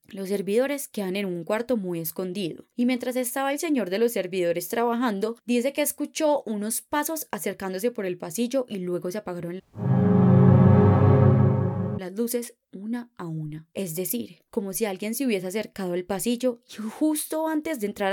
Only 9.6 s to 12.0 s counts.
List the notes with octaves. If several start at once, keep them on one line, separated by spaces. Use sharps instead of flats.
G1 G#2 C3 F#3 G#3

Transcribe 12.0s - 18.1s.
las luces una a una. Es decir, como si alguien se hubiese acercado al pasillo y justo antes de entrar